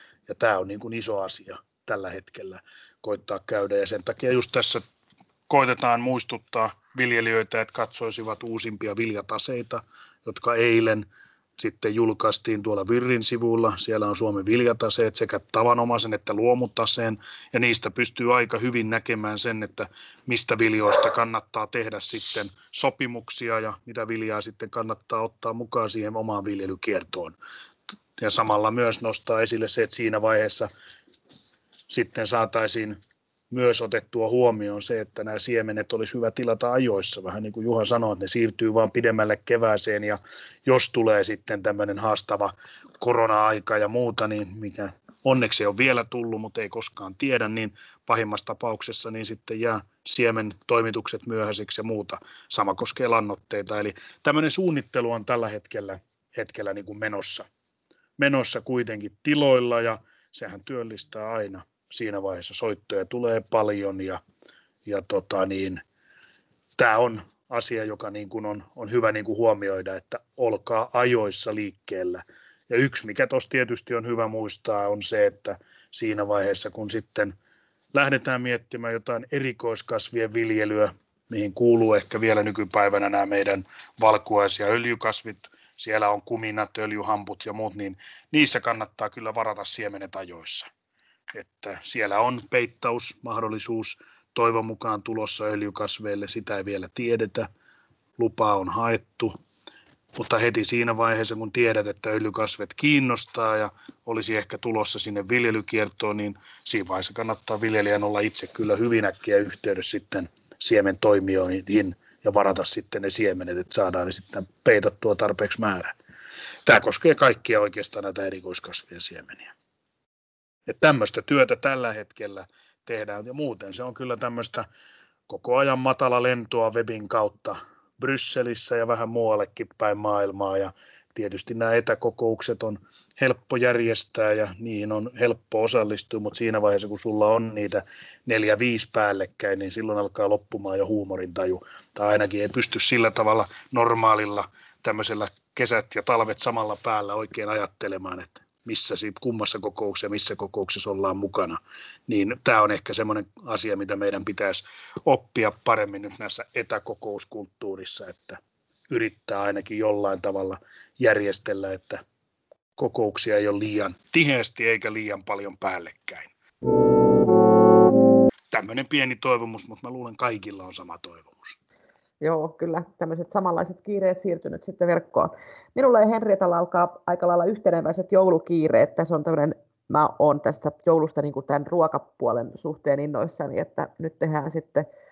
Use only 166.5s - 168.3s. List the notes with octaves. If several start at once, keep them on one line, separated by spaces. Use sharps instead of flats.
C2 B2 G3 D4 A4
A2 F#3 C4 F#4 A4
A2 G3 C4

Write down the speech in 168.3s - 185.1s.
Tämmöinen pieni toivomus, mutta mä luulen kaikilla on sama toivomus. Joo, kyllä tämmöiset samanlaiset kiireet siirtynyt sitten verkkoon. Minulla ja Henrietalla alkaa aika lailla yhteneväiset joulukiireet. Tässä on tämmöinen mä oon tästä joulusta niin kuin tämän ruokapuolen suhteen innoissani, että nyt tehdään sitten